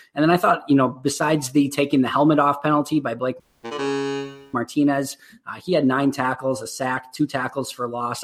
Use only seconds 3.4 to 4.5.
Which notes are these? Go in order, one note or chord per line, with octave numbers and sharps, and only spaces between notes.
A#2
D3
C#3